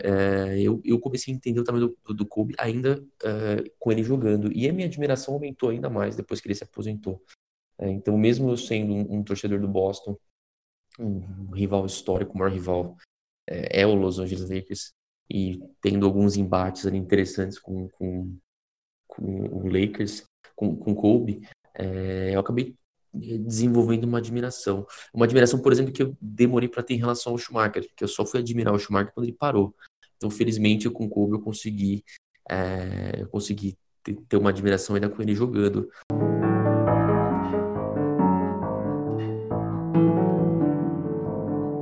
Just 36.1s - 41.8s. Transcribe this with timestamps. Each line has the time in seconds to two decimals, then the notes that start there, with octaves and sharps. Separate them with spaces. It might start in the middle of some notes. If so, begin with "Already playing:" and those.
Already playing: A2 D3
36.20 E3 G#3
36.42 A2 F#3
36.65 D4
36.87 A1
37.08 G#3
37.30 F#2
37.53 G#3
37.75 G#1
37.96 D3
38.19 F#2 F#3
38.40 G#3
38.62 G#1
38.85 D3
39.07 A2
39.28 A3
39.51 A1
39.73 E3
39.94 A2 E3
40.07 E3
40.17 F#3 A3
40.38 A1 E3
40.60 D3 E3
40.83 F#2
41.05 A3
41.26 G#1
41.48 D3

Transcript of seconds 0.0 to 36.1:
É, eu, eu comecei a entender o tamanho do, do Kobe ainda é, com ele jogando. E a minha admiração aumentou ainda mais depois que ele se aposentou. É, então, mesmo eu sendo um, um, torcedor do Boston, um rival histórico, o maior rival é, é, o Los Angeles Lakers, e tendo alguns embates ali interessantes com, com, com o Lakers, com, com Kobe, é, eu acabei desenvolvendo uma admiração. Uma admiração, por exemplo, que eu demorei para ter em relação ao Schumacher, que eu só fui admirar o Schumacher quando ele parou. Então, felizmente, com o Kobe eu consegui, é, eu consegui ter uma admiração ainda com ele jogando.